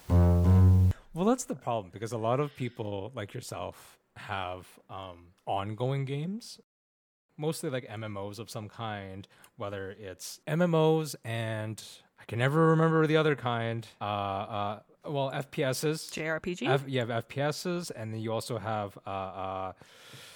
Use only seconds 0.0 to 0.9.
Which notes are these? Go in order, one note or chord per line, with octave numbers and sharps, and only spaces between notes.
F2
F#2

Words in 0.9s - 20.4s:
Well, that's the problem because a lot of people like yourself have um, ongoing games, mostly like MMOs of some kind, whether it's MMOs and I can never remember the other kind. Uh, uh, well, FPSs. JRPG? F- you have FPSs, and then you also have uh, uh,